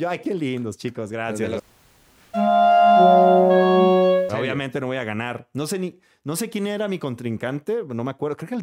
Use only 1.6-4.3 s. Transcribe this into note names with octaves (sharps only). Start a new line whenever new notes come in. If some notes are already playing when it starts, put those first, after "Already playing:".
G#3 F5
F#3
C#5